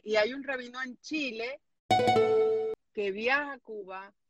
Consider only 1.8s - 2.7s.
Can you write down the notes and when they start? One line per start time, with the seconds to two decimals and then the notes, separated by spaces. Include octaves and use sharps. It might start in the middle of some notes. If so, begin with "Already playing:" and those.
1.91 F#5
1.99 B4
2.07 F#5
2.16 A4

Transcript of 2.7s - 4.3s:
que viaja a Cuba